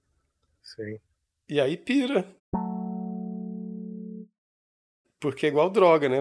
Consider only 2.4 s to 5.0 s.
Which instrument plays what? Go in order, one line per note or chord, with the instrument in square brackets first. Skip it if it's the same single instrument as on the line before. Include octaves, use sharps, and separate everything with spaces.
[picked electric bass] F#3 A3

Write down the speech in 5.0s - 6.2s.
Porque é igual droga, né?